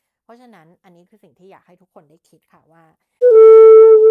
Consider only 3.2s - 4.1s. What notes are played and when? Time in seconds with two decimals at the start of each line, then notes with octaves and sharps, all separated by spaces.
3.22 B4
3.31 A4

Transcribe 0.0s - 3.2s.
เพราะฉะนั้นอันนี้คือสิ่งที่อยากให้ทุกคนได้คิดค่ะว่า